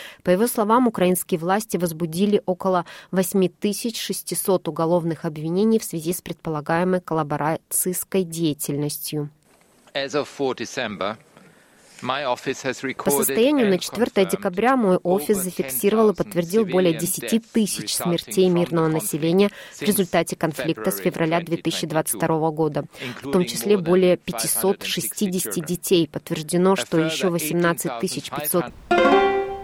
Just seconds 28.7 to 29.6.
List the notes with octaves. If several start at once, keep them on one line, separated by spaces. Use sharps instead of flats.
F4
C5
C#4
G4